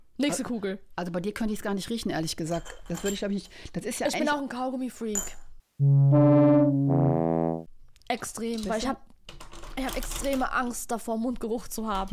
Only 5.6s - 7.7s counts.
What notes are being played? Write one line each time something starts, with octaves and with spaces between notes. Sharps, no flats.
C#3
D4
E2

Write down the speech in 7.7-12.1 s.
Extrem, weil ich habe ich hab extreme Angst davor, Mundgeruch zu haben.